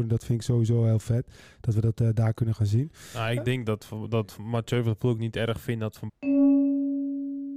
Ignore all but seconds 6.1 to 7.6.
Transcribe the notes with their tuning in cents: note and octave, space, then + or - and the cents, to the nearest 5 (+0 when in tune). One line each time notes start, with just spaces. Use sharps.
C#4 +0 D5 -45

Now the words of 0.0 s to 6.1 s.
En dat vind ik sowieso heel vet, dat we dat eh, daar kunnen gaan zien. Nou, ik denk dat, dat Mathieu van der Poel ook niet erg vindt dat Van